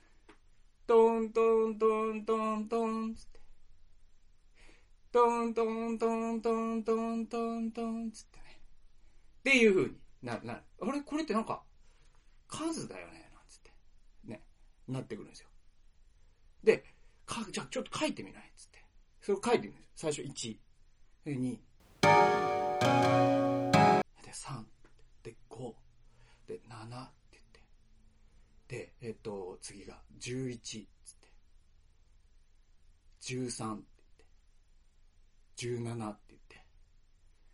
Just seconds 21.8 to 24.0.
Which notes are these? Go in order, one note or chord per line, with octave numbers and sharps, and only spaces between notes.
F#4 G#4 A#4 D5 F#5
B2 C#4
B2 F#4
F#3 G#3 E4 F#4 G#4 E5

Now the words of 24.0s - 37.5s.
で、3。で、5。で、7って言って。で、えっと、次が、11つって。13って 言って。17って言って。